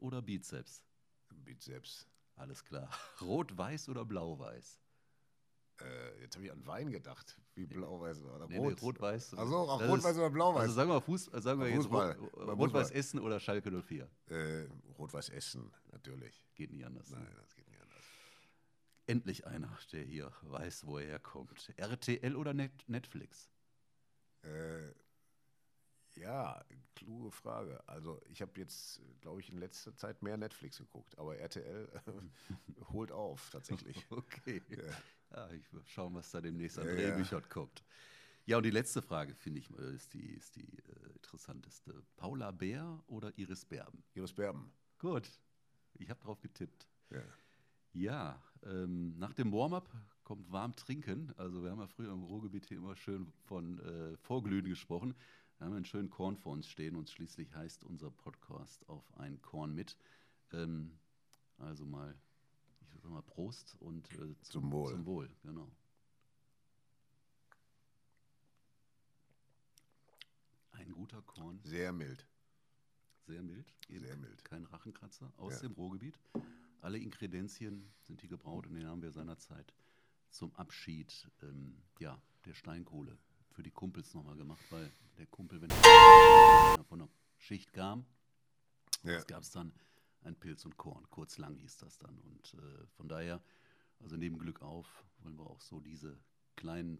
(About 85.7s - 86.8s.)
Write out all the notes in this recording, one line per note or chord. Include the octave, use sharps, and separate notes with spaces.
A#4 A5 A#5 C6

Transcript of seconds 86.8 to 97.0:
er von der Schicht kam, ja. gab es dann ein Pilz und Korn. Kurz lang hieß das dann. Und äh, von daher, also neben Glück auf, wollen wir auch so diese kleinen